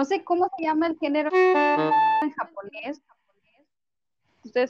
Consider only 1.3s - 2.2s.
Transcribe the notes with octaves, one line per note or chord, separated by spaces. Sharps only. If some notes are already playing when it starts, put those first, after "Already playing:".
F#4
D4
D#3
A5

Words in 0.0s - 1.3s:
sé cómo se llama el género